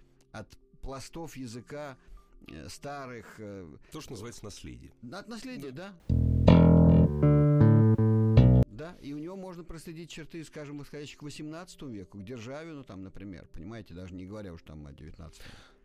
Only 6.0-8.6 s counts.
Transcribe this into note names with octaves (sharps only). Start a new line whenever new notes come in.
E1
E1
D2
D3
A2
A2
B1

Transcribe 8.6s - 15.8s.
да, да. И у него можно проследить черты, скажем, восходящих к 18 веку, к Державину, там, например, понимаете, даже не говоря уж там о 19